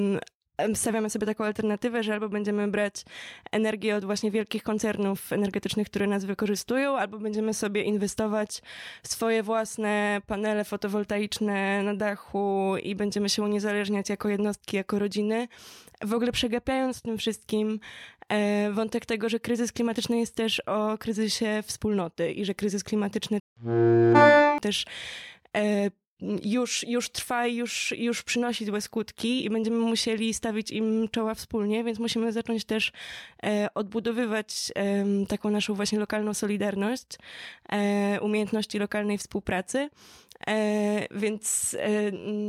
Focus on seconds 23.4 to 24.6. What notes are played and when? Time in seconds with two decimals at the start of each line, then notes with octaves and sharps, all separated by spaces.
23.60 A#2
24.14 D4